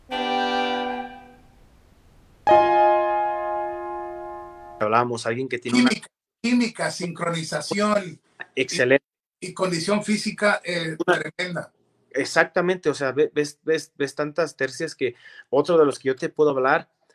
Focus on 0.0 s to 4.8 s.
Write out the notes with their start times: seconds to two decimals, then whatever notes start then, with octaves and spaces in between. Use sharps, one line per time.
0.11 B3 D4 F4 G4 G5
2.47 F4 D#5 G#5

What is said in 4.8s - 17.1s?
hablamos, alguien que tiene química, química sincronización excelente y, condición física eh, tremenda. exactamente, o sea, ves, ves, ves tantas tercias que otro de los que yo te puedo hablar,